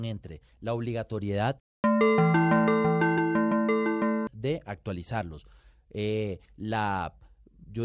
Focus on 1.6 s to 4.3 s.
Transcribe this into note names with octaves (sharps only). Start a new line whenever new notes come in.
A3
A4
E3
E4
A3
A4
E3
E4
E4
A3
A3
A4
E4
A3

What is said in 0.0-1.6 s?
entre la obligatoriedad